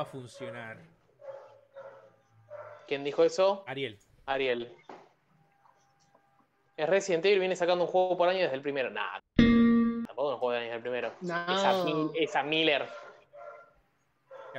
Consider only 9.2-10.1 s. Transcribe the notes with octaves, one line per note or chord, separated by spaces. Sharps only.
A#3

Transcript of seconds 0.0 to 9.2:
funcionar. ¿Quién dijo eso? Ariel. Ariel. El Resident Evil viene sacando un juego por año desde el primero. Nah,